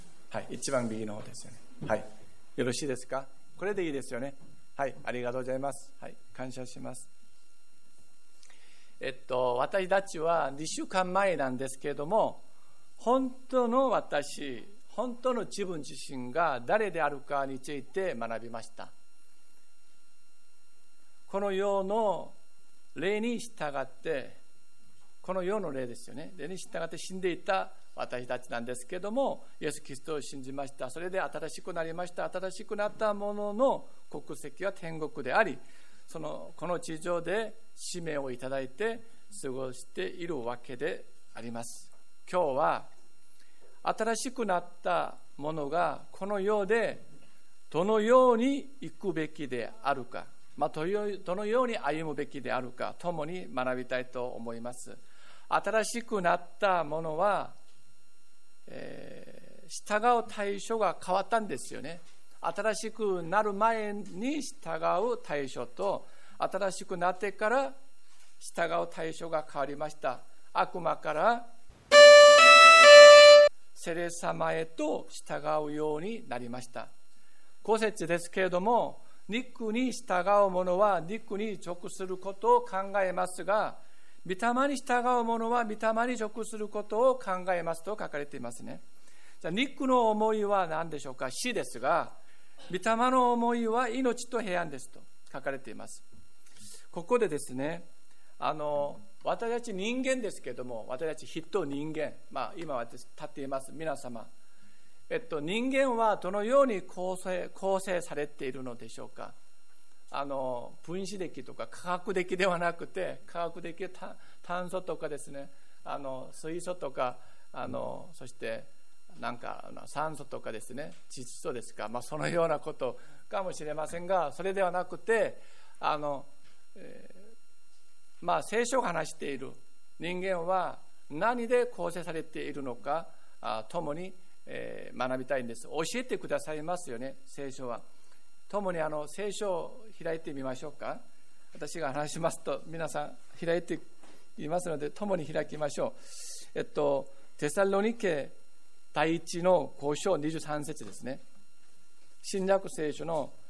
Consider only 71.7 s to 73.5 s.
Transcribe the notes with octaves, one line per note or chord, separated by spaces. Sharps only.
D5
E5
D5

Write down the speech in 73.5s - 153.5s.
セレ様へと従うようになりました。五節ですけれども、肉に従う者は肉に直することを考えますが、御霊に従う者は御霊に直することを考えますと書かれていますね。じゃ肉の思いは何でしょうか？死ですが、御霊の思いは命と平安ですと書かれています。ここでですね、あの、私たち人間ですけども、私たち人人間、まあ今私立っています皆様。えっと、人間はどのように構成構成されているのでしょうか？あの分子的とか科学的ではなくて科学的炭素とかですねあの水素とかあのそしてなんか酸素とかですね窒素ですか、まあ、そのようなことかもしれませんがそれではなくてあの、えー、まあ聖書が話している人間は何で構成されているのかあ共に、えー、学びたいんです。教えてくださいますよね聖書は。共にあの聖書を開いてみましょうか。私が話しますと皆さん開いていますので共に開きましょう。えっとテサロニケ 第一の交渉23節ですね。新約聖書の